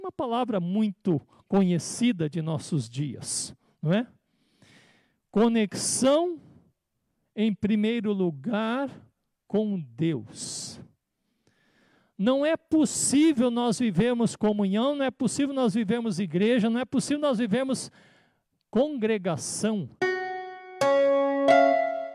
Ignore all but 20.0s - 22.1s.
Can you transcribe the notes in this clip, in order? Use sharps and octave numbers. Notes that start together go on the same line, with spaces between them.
F#4
C#4
E5 F5